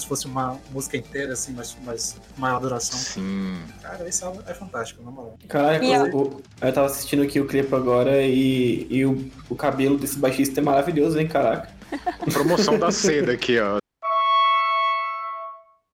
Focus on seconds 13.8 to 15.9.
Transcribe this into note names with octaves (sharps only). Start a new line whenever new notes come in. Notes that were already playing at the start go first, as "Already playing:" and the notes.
E5 C#6